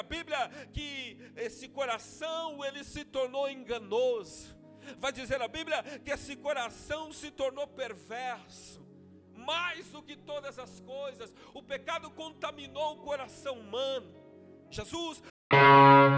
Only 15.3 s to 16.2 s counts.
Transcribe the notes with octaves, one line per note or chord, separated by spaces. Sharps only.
C#3